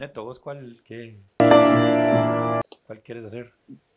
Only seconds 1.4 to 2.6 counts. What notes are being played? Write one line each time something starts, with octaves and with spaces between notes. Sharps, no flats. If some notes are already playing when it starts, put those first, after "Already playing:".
Already playing: A#2 A#3 D4 E4 D5 E5 F5
D4 D5
A#2
A#2